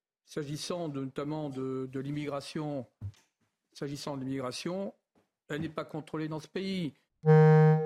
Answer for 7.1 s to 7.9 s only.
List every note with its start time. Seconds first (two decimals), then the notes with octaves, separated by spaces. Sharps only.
7.26 D#3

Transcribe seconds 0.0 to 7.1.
S'agissant de- notamment de, de l'immigration, s'agissant de l'immigration, elle n'est pas contrôlée dans ce pays.